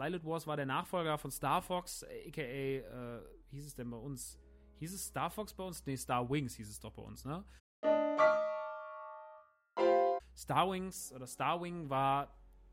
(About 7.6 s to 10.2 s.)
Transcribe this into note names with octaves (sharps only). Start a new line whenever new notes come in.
D4 D#5
D#5 A5 C#6 D6 F6 B6
F4 G4 C5 F5 B5